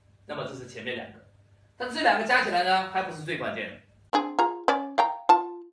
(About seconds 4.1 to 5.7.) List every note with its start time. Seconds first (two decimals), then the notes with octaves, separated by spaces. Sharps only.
4.13 C4 D4 G#4
4.39 F4 G#4 A#5
4.68 C#4 C#5 D5
4.98 F5 G5 A#5
5.29 F4 A5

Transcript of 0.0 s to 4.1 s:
那么这是前面两个，但这两个加起来呢，还不是最关键的。